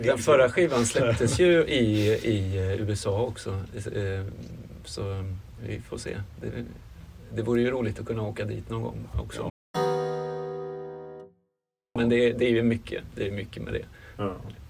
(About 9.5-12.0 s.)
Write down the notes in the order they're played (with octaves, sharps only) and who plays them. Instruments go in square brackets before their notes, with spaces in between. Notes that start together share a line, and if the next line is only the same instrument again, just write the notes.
[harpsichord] D#2 D#3 B3 D#4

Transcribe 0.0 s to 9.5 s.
Den förra skivan släpptes ju i, i USA också. Eh, Så vi får se. Det, det vore ju roligt att kunna åka dit någon gång också. Ja.